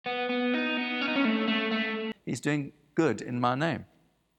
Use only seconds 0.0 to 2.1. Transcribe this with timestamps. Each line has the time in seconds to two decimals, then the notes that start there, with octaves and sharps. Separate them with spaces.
0.06 B3
0.29 B3
0.54 D#4
0.77 B3
1.01 C#4
1.08 D#4
1.16 C#4
1.25 A3
1.48 A3
1.72 A3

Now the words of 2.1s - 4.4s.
He's doing good in my name.